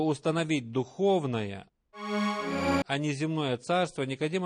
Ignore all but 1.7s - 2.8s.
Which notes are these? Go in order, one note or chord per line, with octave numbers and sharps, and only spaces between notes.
G#3 C#6
F2 C#4 D7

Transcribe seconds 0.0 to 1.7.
установить духовное,